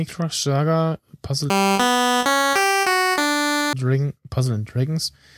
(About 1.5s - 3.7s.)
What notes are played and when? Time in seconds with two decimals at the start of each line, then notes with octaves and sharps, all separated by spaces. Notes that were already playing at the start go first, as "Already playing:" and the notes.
Already playing: G3
1.79 B3
2.26 C#4
2.56 G4
2.86 F#4
3.18 D4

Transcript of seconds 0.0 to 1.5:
Crush Saga, Puzzle,